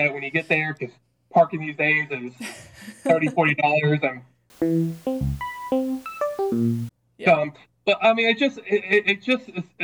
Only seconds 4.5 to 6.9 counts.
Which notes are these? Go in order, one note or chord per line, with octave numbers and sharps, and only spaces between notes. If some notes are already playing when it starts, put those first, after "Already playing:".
E3
C4
C#2
B5
C4
E6
D5
G4
A#2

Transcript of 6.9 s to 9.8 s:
yeah. um, but I mean, it's just it, it just it's,